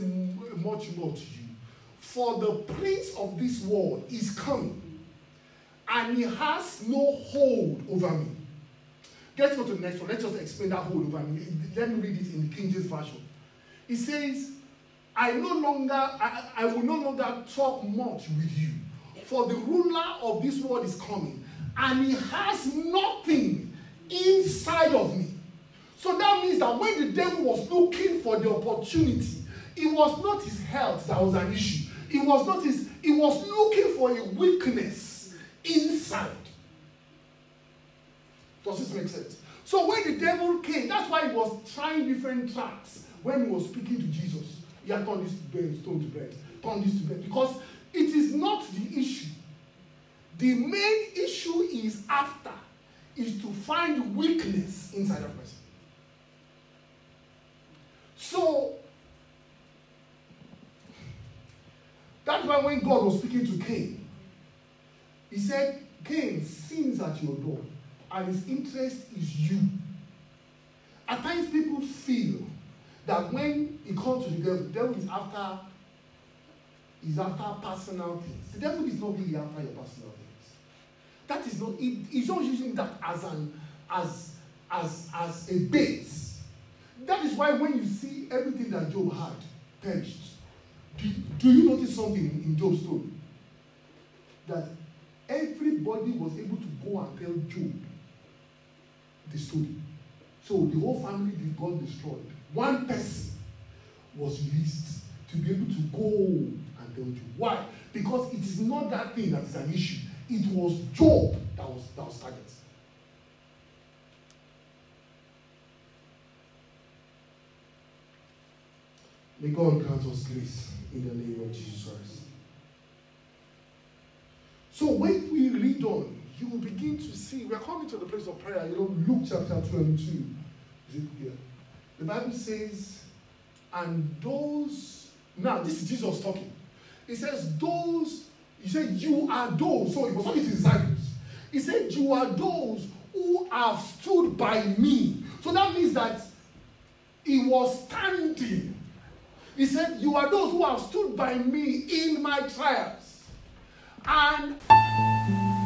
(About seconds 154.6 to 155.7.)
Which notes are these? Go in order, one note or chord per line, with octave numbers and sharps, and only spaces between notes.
A2 A5
A2
G3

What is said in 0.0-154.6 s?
much more to you. For the prince of this world is coming, and he has no hold over me. Let's go to the next one. Let's just explain that whole over. Let me read it in the King James Version. It says, I no longer, I, I will no longer talk much with you, for the ruler of this world is coming, and he has nothing inside of me. So that means that when the devil was looking for the opportunity, it was not his health that was an issue. It was not his, he was looking for a weakness inside. Does this make sense? So when the devil came, that's why he was trying different tracks when he was speaking to Jesus. He had turned this stone to bread, turned this to bread. Because it is not the issue. The main issue is after is to find weakness inside a person. So that's why when God was speaking to Cain, he said, Cain, sins at your door and his interest is you. At times people feel that when it comes to the devil, the devil is after is after personal things. The devil is not really after your personal things. That is not it, he's not using that as an as as as a base. That is why when you see everything that Job had perished, do, do you notice something in, in Job's story? That everybody was able to go and tell Job the story. So the whole family did got destroyed. One person was released to be able to go and tell you. Why? Because it is not that thing that is an issue. It was Job that was that was target. May God grant us grace in the name of Jesus Christ. So when we read on, you will begin to see, we are coming to the place of prayer. You know, Luke chapter 22. The Bible says, and those, now this is Jesus talking. He says, those, he said, you are those. So he was talking to his disciples. He said, you are those who have stood by me. So that means that he was standing he said, You are those who have stood by me in my trials, and